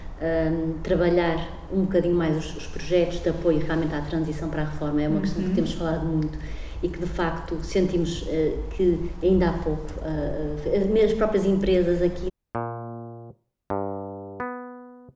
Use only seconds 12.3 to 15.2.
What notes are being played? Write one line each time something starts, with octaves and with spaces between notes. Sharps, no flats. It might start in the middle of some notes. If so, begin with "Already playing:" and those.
A#2
G2
B3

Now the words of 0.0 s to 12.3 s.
um, trabalhar um bocadinho mais os, os, projetos de apoio realmente à transição para a reforma. É uma uhum. questão que uhum. temos falado muito e que de facto sentimos uh, que ainda há pouco uh, as próprias empresas aqui